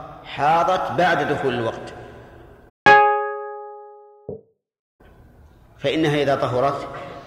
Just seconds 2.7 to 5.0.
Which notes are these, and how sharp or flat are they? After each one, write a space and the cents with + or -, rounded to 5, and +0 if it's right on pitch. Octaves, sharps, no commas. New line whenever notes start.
G#4 +0 C#5 -5 G#5 +0